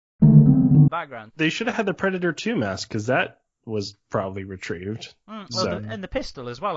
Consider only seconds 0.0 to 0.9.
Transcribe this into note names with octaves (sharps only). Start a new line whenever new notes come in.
D3 D#3 G#3 A3
C#3 F#3 B3 C4
D3 D#3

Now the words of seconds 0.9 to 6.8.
background. They should have had the Predator 2 mask because that was probably retrieved. Mm, well, So- the, and the pistol as well.